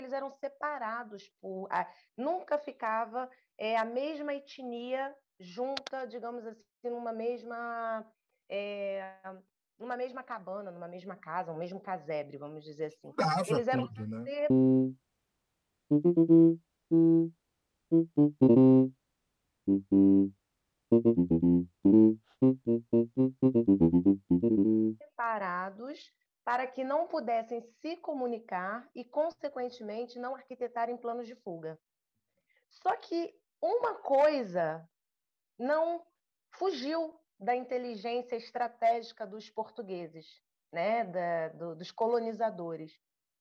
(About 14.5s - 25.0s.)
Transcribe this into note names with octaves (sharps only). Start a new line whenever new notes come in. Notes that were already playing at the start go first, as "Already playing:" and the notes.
Already playing: C3
D3
F3
E3
E3
E3
E3
D3
C3
A#2
C3
G2
G2
A#2
A#2
F2
E2
F2
G2
A2
C3
A#2
A#2
C3
C3
A#2
G2
E2
F2
G2
F2
A#2
A2
G2
A2